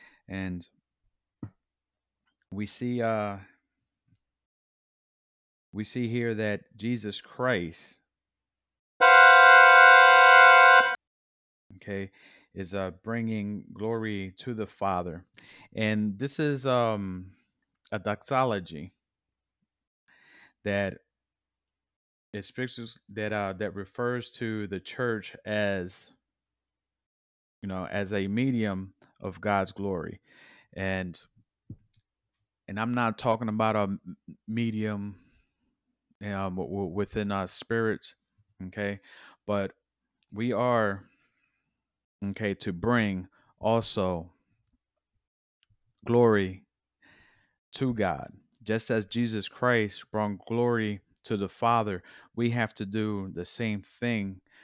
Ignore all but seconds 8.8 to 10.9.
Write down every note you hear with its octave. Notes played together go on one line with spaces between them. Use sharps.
B4 C5 F5 F#5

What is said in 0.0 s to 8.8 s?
And we see uh we see here that Jesus Christ